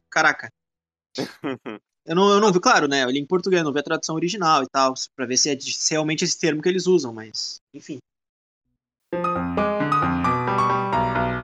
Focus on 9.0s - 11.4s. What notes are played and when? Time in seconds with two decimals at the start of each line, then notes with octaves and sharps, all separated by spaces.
9.13 F3
9.24 D#6
9.36 F2
9.57 G#3 D6
9.80 D3
9.92 D#6
10.02 F2
10.24 B2 D6
10.47 G3
10.58 C#6
10.70 G3
10.92 B1 A#5
11.15 B1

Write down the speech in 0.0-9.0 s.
Caraca. Eu não, eu não vi, claro, né? Eu li em português, não vi a tradução original e tal, pra ver se é, se é realmente esse termo que eles usam, mas, enfim.